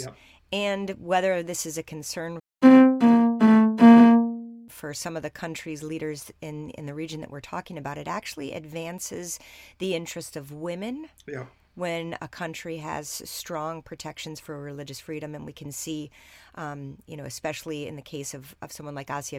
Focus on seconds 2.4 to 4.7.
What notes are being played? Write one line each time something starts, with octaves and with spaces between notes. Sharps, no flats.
C4
A#3
A3
A#3